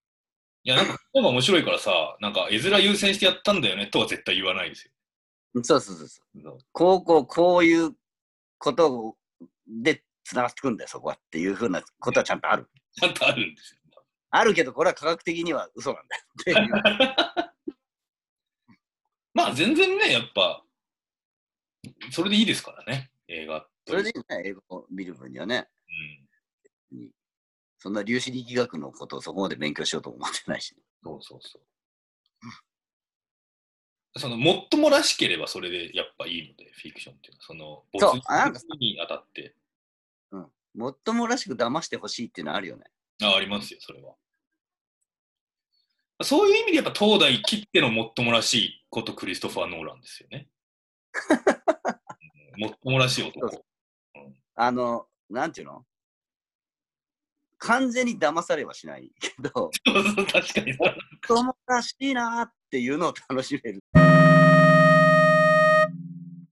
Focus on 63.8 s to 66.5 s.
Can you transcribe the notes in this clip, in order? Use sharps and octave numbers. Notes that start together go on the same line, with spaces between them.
D#3 F3 C4 D#5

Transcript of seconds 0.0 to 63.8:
いや、なんか、方が面白いからさ、なんか絵面優先してやったんだよねとは絶対言わないですよ。そうそうそう。そうこうこうこういうことで繋がってくんだよ、そこはっていうふうなことはちゃんとある。ちゃんとあるんですよ。あるけど、これは科学的には嘘なんだよっていう。まあ全然ね、やっぱ、それでいいですからね、映画それでね、英語を見る分にはね、うん。そんな粒子力学のことをそこまで勉強しようと思ってないし、そうそうそう。その、もっともらしければそれでやっぱいいので、フィクションっていうのは、その、あなんか没に当たって、もっともらしく騙してほしいっていうのはあるよね。あありますよ、それは。そういう意味でやっぱ東大切ってのもっともらしいことクリストファー・ノーランですよね。うんもっともらしい男。あの、なんていうの？完全に騙されはしないけど、そうそう、確かに。もっともらしいなーっていうのを楽しめる。